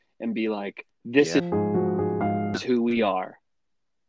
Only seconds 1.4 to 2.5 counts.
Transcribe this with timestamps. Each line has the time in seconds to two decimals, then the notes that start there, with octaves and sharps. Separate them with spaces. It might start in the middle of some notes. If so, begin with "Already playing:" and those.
Already playing: F3
1.52 G#2 G#4
1.74 F3 F#4
1.99 G#2 G#4
2.21 G#2 F5